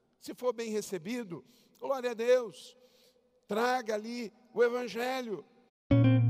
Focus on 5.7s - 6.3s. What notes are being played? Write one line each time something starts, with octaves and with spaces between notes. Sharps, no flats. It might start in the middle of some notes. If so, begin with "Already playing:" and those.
A#2 C#4
C4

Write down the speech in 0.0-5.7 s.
Se for bem recebido, glória a Deus, traga ali o Evangelho.